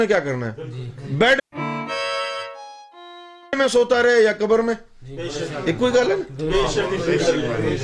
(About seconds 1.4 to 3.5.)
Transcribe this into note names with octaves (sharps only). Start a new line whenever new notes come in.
D3 A#3 E4
A#4 C#5 E5 E6 G6 G#6
G#5
F4